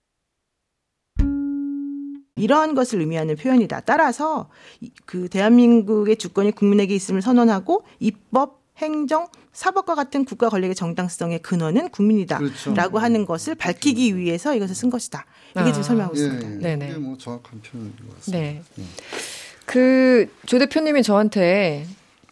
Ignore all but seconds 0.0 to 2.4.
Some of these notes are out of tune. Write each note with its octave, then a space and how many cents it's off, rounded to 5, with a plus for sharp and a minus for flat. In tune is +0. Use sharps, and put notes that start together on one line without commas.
C#4 +35